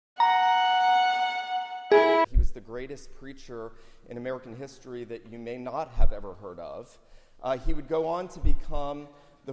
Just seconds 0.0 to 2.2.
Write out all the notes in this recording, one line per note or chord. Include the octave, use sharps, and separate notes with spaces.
F#5 A#5
E4 G#4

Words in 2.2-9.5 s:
he was the greatest preacher in American history that you may not have ever heard of. Uh, he would go on to become the